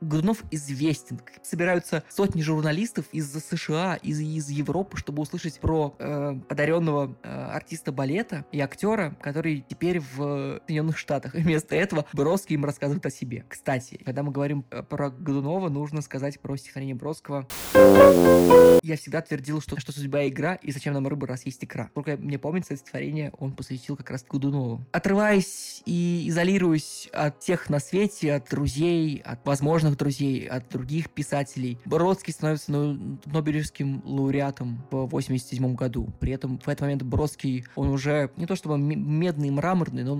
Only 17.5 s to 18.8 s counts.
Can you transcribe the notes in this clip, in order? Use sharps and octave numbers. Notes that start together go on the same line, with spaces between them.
G2 C5
C5
C#5
F2
C5
B4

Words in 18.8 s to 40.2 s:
Я всегда твердил, что, что судьба игра, и зачем нам рыба, раз есть икра. Только мне помнится, это стихотворение он посвятил как раз Годунову. Отрываясь и изолируясь от тех на свете, от друзей, от возможных друзей, от других писателей, Бродский становится ну, Нобелевским лауреатом в 87 году. При этом в этот момент Бродский, он уже не то чтобы медный, мраморный, но он